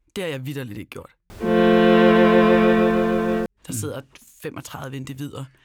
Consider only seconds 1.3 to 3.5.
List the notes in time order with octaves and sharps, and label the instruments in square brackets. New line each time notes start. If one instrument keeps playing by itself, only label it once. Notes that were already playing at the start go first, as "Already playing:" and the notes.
[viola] F3 A3